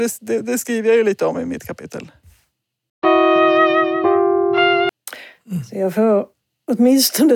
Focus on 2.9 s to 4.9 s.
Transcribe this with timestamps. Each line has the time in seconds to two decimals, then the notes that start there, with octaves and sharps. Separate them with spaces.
3.03 E4 F#4 D#5
4.04 F4 G4
4.55 F5